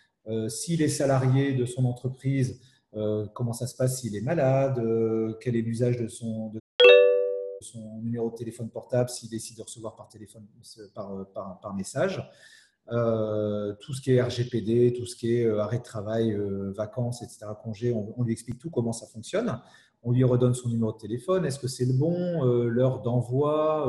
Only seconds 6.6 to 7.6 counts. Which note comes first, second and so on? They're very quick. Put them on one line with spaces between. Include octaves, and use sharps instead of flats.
B4 G4 D5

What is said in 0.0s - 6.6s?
euh, s'il est salarié de son entreprise, euh, comment ça se passe s'il est malade, euh, quel est l'usage de son, de